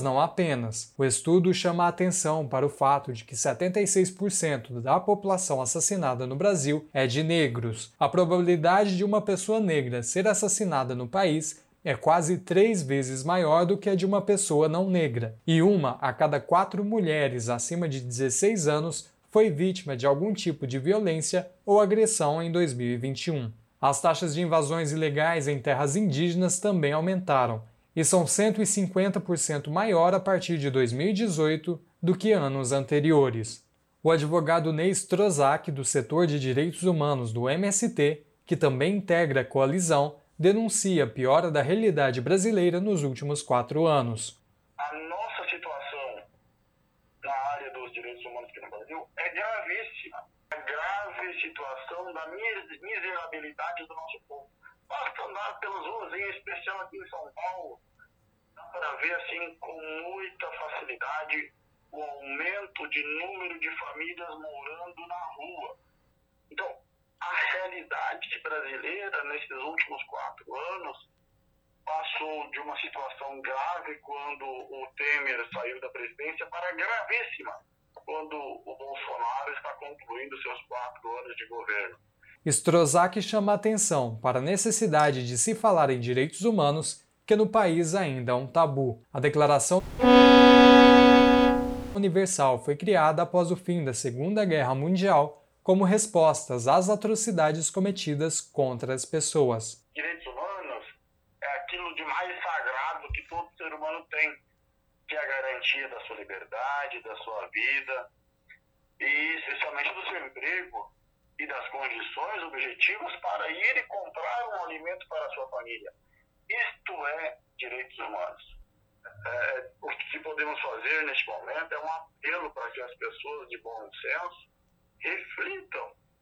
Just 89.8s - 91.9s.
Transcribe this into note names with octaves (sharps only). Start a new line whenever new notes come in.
B3 C#4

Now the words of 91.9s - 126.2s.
Universal foi criada após o fim da Segunda Guerra Mundial como respostas às atrocidades cometidas contra as pessoas. Direitos humanos é aquilo de mais sagrado que todo ser humano tem, que é a garantia da sua liberdade, da sua vida, e especialmente do seu emprego e das condições objetivas para ir e comprar um alimento para a sua família. Isto é direitos humanos. É, o que podemos fazer neste momento é um apelo para que as pessoas de bom senso reflitam,